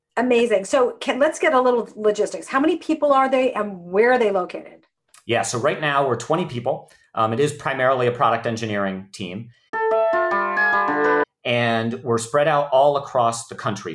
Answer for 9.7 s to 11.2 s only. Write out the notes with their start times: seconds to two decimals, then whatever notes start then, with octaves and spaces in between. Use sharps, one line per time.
9.73 A4
9.91 E5
10.13 F4
10.31 G3
10.57 G#5
10.73 G3
10.88 D3
11.04 B4